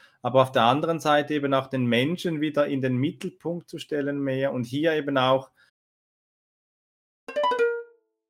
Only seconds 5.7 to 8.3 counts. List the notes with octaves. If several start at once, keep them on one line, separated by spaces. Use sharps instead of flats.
C5
D5
B5
B4
A#4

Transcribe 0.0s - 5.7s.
Aber auf der anderen Seite eben auch den Menschen wieder in den Mittelpunkt zu stellen mehr und hier eben auch